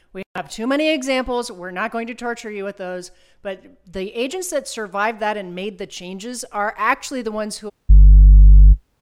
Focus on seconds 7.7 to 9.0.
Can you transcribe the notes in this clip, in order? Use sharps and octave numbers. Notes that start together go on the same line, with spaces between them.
G1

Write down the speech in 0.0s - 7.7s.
We have too many examples. We're not going to torture you with those. But the agents that survived that and made the changes are actually the ones who